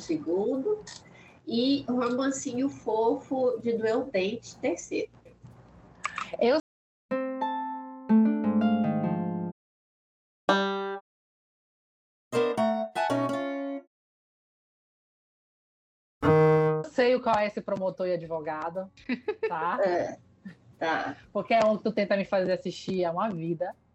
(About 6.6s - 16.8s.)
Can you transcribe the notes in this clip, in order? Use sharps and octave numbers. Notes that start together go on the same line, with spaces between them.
C4
A5
A3
D4
G#2
F5
D#3
F3
G3
B3 D4 A#4 C5 D#5
A3 F#5 A#5
E5 F#5 G#5 A5
B2 C#4 D#4
C#4 F4
D#3